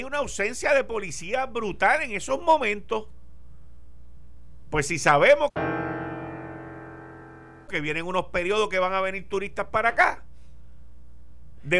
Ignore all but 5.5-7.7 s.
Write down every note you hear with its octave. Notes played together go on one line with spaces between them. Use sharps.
F1 E2 D#3 E3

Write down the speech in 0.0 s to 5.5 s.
una ausencia de policía brutal en esos momentos. Pues si sabemos